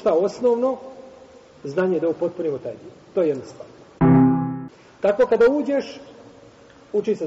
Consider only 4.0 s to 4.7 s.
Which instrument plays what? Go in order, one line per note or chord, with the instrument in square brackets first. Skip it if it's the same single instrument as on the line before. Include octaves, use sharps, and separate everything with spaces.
[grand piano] C3 E3 [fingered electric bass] C4